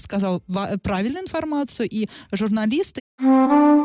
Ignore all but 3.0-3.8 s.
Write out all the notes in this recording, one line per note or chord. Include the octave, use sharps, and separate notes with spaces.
C4
D4